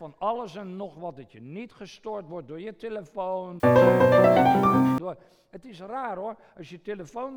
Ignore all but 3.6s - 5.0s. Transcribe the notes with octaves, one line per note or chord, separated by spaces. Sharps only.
B2 D5
C5
F#3
C5
B2 C5
D5
F#3
E5
C3 F#5
G5
G3
D6
C3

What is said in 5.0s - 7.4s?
Door... Het is raar hoor, als je telefoon